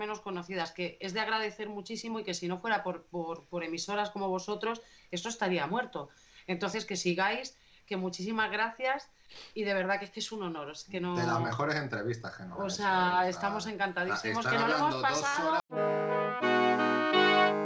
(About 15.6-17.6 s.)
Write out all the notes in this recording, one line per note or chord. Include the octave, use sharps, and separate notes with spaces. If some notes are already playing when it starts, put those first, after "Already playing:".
D#3 G#3 B3
B3
B2 G#3 D#4 F#4
D#4 F#4
D#3 G#3 D#4 F#4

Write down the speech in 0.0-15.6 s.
menos conocidas, que es de agradecer muchísimo y que si no fuera por, por emisoras como vosotros, esto estaría muerto. Entonces, que sigáis, que muchísimas gracias y de verdad que es que es un honor. que no... De las mejores entrevistas que O sea, estamos encantadísimos, que no lo hemos pasado dos